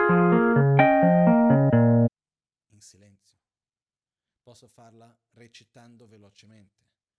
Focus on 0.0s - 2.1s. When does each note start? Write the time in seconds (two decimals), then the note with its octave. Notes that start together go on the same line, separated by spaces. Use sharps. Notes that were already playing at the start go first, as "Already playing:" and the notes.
Already playing: F4 G#4
0.09 F3
0.32 A#3
0.56 C#3
0.79 C#4 D#5 G5
1.03 F3
1.27 A#3
1.50 C#3
1.73 A#2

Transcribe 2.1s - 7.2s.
in silenzio. Posso farla recitando velocemente.